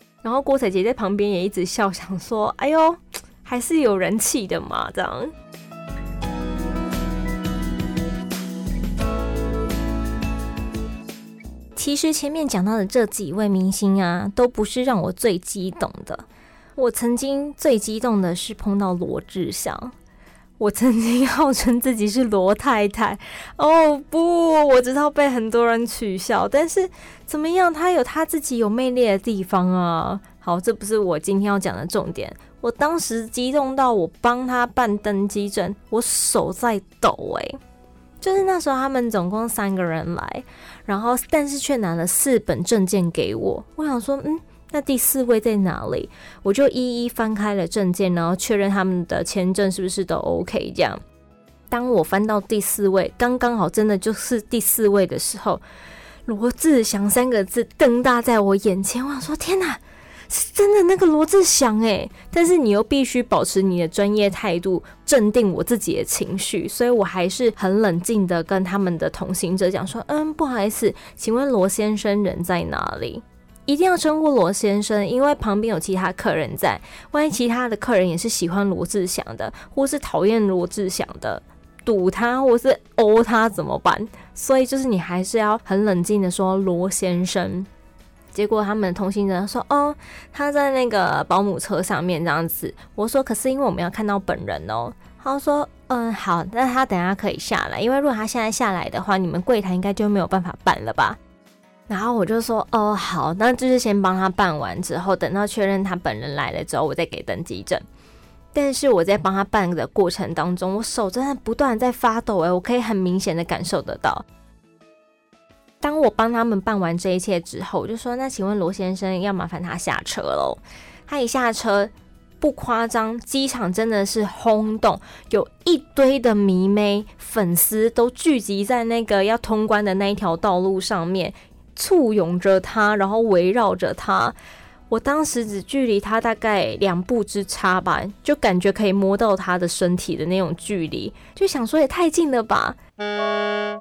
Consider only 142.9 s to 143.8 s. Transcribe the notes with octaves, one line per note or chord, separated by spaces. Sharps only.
G#3
D5 E5 C#6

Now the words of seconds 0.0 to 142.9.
然后郭采洁在旁边也一直笑，想说：“哎呦，还是有人气的嘛。”这样。其实前面讲到的这几位明星啊，都不是让我最激动的。我曾经最激动的是碰到罗志祥。我曾经号称自己是罗太太，哦不，我知道被很多人取笑，但是怎么样，他有他自己有魅力的地方啊。好，这不是我今天要讲的重点。我当时激动到我帮他办登机证，我手在抖诶，就是那时候他们总共三个人来，然后但是却拿了四本证件给我，我想说，嗯。那第四位在哪里？我就一一翻开了证件，然后确认他们的签证是不是都 OK。这样，当我翻到第四位，刚刚好真的就是第四位的时候，罗志祥三个字瞪大在我眼前。我想说：天哪，是真的那个罗志祥诶！但是你又必须保持你的专业态度，镇定我自己的情绪，所以我还是很冷静的跟他们的同行者讲说：嗯，不好意思，请问罗先生人在哪里？一定要称呼罗先生，因为旁边有其他客人在。万一其他的客人也是喜欢罗志祥的，或是讨厌罗志祥的，堵他或是殴他怎么办？所以就是你还是要很冷静的说罗先生。结果他们同行人说：“哦，他在那个保姆车上面这样子。”我说：“可是因为我们要看到本人哦。”他说：“嗯，好，那他等下可以下来，因为如果他现在下来的话，你们柜台应该就没有办法办了吧？”然后我就说哦好，那就是先帮他办完之后，等到确认他本人来了之后，我再给登记证。但是我在帮他办的过程当中，我手真的不断在发抖诶，我可以很明显的感受得到。当我帮他们办完这一切之后，我就说那请问罗先生要麻烦他下车喽。他一下车，不夸张，机场真的是轰动，有一堆的迷妹粉丝都聚集在那个要通关的那一条道路上面。簇拥着他，然后围绕着他。我当时只距离他大概两步之差吧，就感觉可以摸到他的身体的那种距离，就想说也太近了吧！